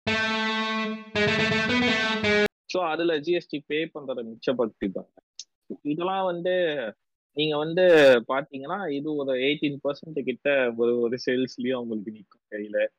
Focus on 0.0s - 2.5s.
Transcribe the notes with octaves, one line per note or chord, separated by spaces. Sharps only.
A3
G#3
A3
A3
A3
B3
B3
A3
G#3